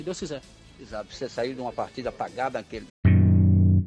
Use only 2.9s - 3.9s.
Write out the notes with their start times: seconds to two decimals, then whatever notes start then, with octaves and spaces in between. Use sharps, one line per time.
3.05 F#2 A#2 D#3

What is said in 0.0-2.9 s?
Deus quiser. Você saiu de uma partida apagada, aquele